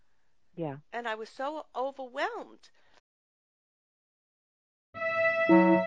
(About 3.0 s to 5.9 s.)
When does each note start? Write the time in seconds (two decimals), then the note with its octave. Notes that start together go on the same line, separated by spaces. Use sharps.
4.98 E5
5.49 F#3 E4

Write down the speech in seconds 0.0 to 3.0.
yeah. And I was so overwhelmed.